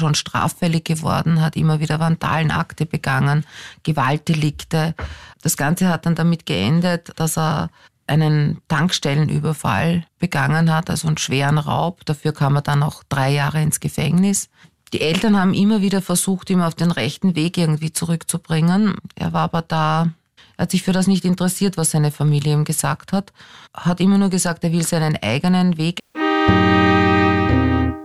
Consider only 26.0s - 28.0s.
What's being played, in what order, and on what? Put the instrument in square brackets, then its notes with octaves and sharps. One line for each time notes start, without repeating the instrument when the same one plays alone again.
[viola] D#4 G4
[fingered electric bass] F#2 A2 F#3
E2 A#2 C4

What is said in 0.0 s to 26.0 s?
schon straffällig geworden, hat immer wieder Vandalenakte begangen, Gewaltdelikte. Das Ganze hat dann damit geendet, dass er einen Tankstellenüberfall begangen hat, also einen schweren Raub. Dafür kam er dann auch drei Jahre ins Gefängnis. Die Eltern haben immer wieder versucht, ihn auf den rechten Weg irgendwie zurückzubringen. Er war aber da, er hat sich für das nicht interessiert, was seine Familie ihm gesagt hat. Hat immer nur gesagt, er will seinen eigenen Weg